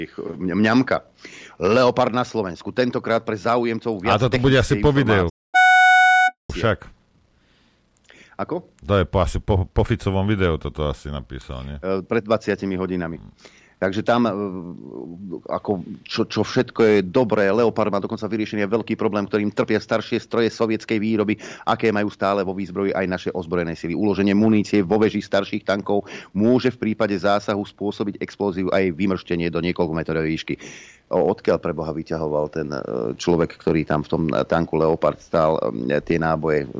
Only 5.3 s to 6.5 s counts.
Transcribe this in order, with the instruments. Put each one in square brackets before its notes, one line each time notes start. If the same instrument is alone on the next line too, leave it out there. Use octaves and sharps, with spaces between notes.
[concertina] F#5